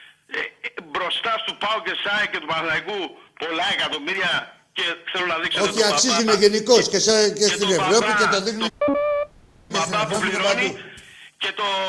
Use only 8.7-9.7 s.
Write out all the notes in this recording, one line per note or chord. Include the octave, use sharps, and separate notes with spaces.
D5
C#4
D5